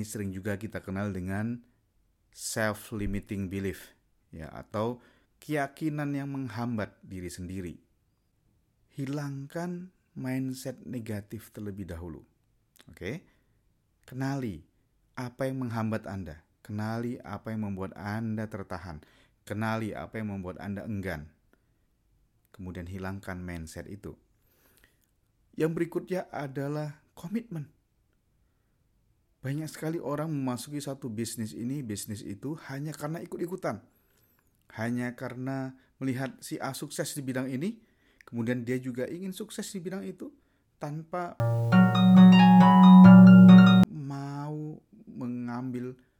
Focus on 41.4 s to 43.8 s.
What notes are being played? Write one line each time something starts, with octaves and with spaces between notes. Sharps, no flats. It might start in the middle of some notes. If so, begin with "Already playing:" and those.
Already playing: A#2
F#3 F6
D#6
F#3 D#6
A#5
G#5
F#3 B5
D#6
A#2 F6
F6
F#3 D#6
F6
D#6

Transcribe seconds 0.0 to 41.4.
sering juga kita kenal dengan self-limiting belief, ya atau keyakinan yang menghambat diri sendiri. Hilangkan mindset negatif terlebih dahulu. Oke? Kenali apa yang menghambat Anda Kenali apa yang membuat Anda tertahan. Kenali apa yang membuat Anda enggan. Kemudian hilangkan mindset itu. Yang berikutnya adalah komitmen. Banyak sekali orang memasuki satu bisnis ini, bisnis itu hanya karena ikut-ikutan. Hanya karena melihat si A sukses di bidang ini, kemudian dia juga ingin sukses di bidang itu tanpa